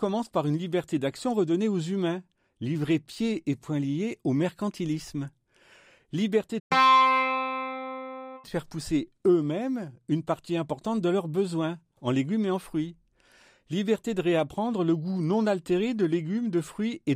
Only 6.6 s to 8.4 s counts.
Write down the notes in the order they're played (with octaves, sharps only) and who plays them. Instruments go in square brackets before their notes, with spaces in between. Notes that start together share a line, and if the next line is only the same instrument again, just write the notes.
[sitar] C4